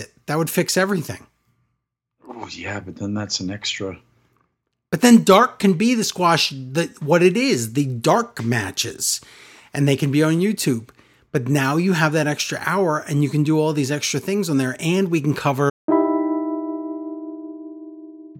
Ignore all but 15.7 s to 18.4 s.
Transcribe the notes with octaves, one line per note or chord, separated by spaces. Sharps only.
D#4 E4 G4 E5 B5